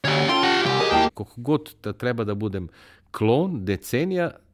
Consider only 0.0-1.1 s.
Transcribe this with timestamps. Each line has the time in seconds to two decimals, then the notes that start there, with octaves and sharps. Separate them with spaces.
0.05 D2 C#4 G4 C#5
0.29 F4 A4 G5 C6
0.43 G4 F#5
0.66 C2 G4 G#5
0.80 F#3 G#4 A#4 B4 D#5
0.92 D#2 A#3 E4 G5 A5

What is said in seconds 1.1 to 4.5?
Koliko god da treba da budem klon, decenija,